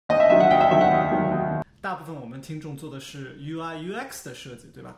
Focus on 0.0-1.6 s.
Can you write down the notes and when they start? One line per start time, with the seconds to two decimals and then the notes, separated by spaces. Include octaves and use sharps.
0.09 D#2 D#5
0.20 E5
0.30 D#3 F#3 E5
0.40 F#5
0.51 D#2 G5
0.61 E5
0.71 D#3 F#3 E5
0.81 F#5
0.91 D#2
1.11 D#3 F#3
1.31 D#2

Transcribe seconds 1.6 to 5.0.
大部分我们听众做的是 UI UX 的设计，对吧？